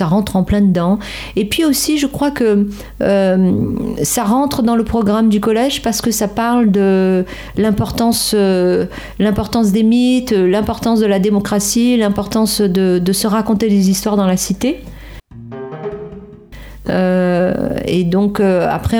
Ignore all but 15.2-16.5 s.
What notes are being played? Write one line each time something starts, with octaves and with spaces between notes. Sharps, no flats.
A#2
C3
D#3
G#3
F3
G#3
F3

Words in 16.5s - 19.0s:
Euh, et donc euh, après,